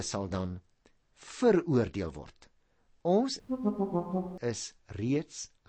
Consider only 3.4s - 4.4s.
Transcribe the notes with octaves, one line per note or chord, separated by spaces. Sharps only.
C4
G#3
G3
F3
F#3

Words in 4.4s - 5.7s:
is reeds